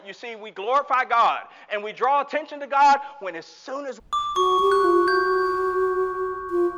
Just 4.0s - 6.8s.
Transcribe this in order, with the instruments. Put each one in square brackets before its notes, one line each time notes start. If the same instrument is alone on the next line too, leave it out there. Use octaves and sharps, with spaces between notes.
[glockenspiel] D6
[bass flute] F#4 [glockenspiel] C#6
[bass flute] G4
[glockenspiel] F#6
[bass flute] F4
[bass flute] F#4 [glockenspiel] G6
[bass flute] F4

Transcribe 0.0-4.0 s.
You see, we glorify God and we draw attention to God when as soon as